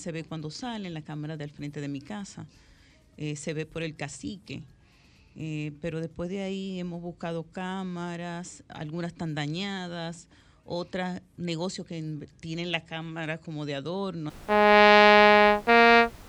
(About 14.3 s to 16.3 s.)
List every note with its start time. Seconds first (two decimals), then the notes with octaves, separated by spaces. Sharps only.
14.50 G#3
15.68 A#3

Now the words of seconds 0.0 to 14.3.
se ve cuando salen, la cámara del frente de mi casa. Eh, se ve por el cacique. Eh, pero después de ahí hemos buscado cámaras, algunas están dañadas, otras negocios que en- tienen las cámaras como de adorno,